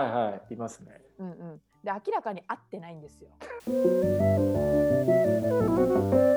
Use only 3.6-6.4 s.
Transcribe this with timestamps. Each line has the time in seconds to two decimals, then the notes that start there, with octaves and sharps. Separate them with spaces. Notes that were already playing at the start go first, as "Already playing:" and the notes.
3.67 B3 C5
3.84 F#3
4.02 G1 D5
4.20 G2 E5
4.37 D4 C5
4.54 D2 D5
4.72 D4
4.90 C3
5.07 F#3 E5
5.24 A2 D5
5.42 A2 D5
5.51 B4
5.60 B1 A4
5.68 E4
5.77 C4 F#4
5.88 F#4
5.95 G2
6.12 C4 D5